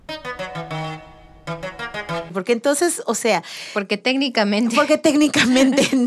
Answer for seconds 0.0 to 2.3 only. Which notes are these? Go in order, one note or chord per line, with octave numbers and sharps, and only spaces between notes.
D#4
B3
F#3
E3
D#3
E3
F#3
A#3
G#3
E3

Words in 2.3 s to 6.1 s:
Porque entonces, o sea, Porque técnicamente. porque técnicamente